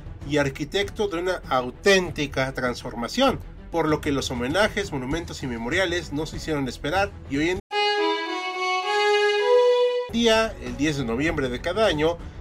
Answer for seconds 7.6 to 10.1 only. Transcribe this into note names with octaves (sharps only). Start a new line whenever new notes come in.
G#4
E4
F#4
F#4
G#4
B4